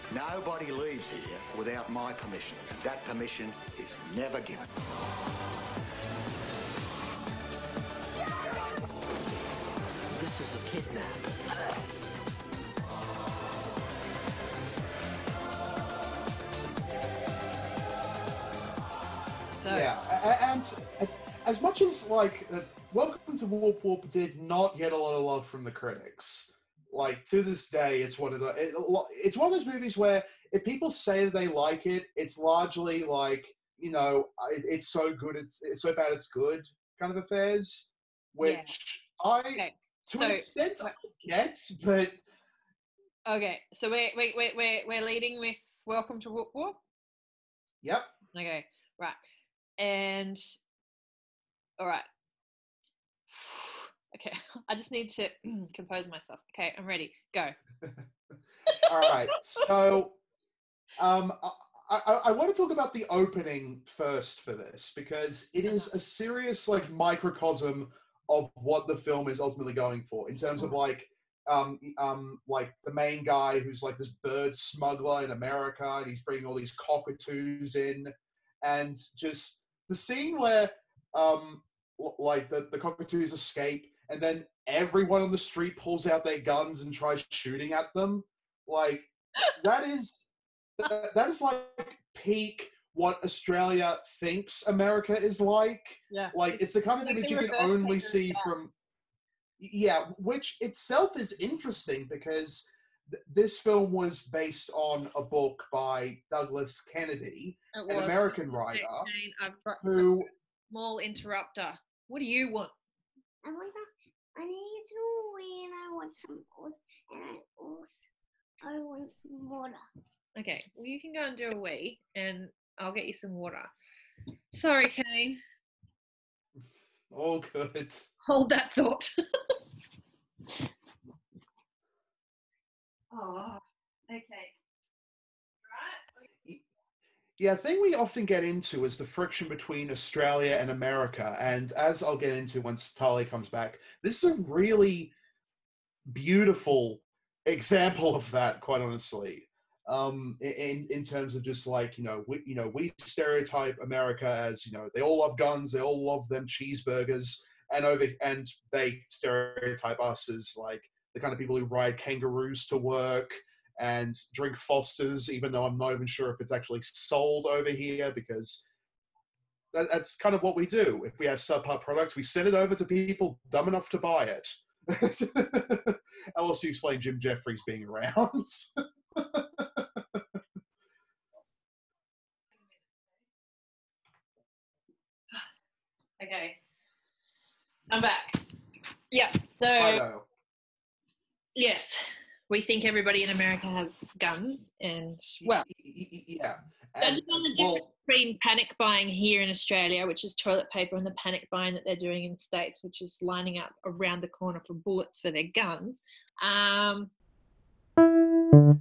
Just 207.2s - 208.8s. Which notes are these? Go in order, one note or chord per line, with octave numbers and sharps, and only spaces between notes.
E4
D3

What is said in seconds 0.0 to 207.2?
Nobody leaves here without my permission, and that permission is never given. This is a kidnap. So Yeah, and uh, as much as like uh, Welcome to Woop Woop did not get a lot of love from the critics. Like to this day, it's one of the it, it's one of those movies where if people say they like it, it's largely like you know it, it's so good, it's it's so bad, it's good kind of affairs. Which I, Okay, to so- an extent, I get, but Okay, so we're we we're, we're we're leading with welcome to Woop Woop. yep. Okay, right, and all right. Okay, I just need to compose myself. Okay, I'm ready. Go. All right. So, um, I, I, I want to talk about the opening first for this because it is a serious like microcosm of what the film is ultimately going for in terms of like um um like the main guy who's like this bird smuggler in America and he's bringing all these cockatoos in. And just the scene where um like the, the cockatoos escape and then everyone on the street pulls out their guns and tries shooting at them. Like that is that, that is like peak what australia thinks america is like Yeah. like it's the kind of Like image you can only Taken see Down. from yeah which itself is interesting because th- this film was based on a book by douglas kennedy an american writer Jane, I've got who a small interrupter. What do you want? I want some. I need to and I want some oats, and I also I want some water. Okay, well you can go and do a wee, and I'll get you some water. Sorry, Kane. All good. Hold that thought. oh, okay. Right. Yeah, a thing we often get into is the friction between Australia and America. And as I'll get into once Tali comes back, this is a really beautiful example of that, quite honestly. Um, in in terms of just like you know we you know we stereotype America as you know they all love guns, they all love them cheeseburgers, and over and they stereotype us as like the kind of people who ride kangaroos to work and drink Fosters, even though I'm not even sure if it's actually sold over here because that, that's kind of what we do. If we have subpar products, we send it over to people dumb enough to buy it. How else do you explain Jim Jefferies being around? Okay. I'm back. Yeah. So yes, we think everybody in America has guns, and well, yeah. And, on the difference well, between panic buying here in Australia, which is toilet paper, and the panic buying that they're doing in states, which is lining up around the corner for bullets for their guns, um,